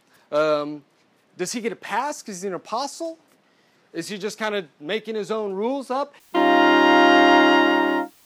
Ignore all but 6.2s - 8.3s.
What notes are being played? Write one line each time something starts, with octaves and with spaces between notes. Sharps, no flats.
G3 C#4 D#4 F4 F5 A#5